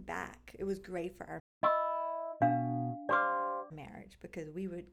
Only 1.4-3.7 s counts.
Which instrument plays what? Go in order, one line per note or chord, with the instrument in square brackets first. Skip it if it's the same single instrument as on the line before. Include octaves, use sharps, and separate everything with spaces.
[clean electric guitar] E4 [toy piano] D#5
[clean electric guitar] B2 [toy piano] D4 F5
[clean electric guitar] G4 C5 F5 [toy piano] D5 D6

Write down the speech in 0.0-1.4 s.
back, it was great for our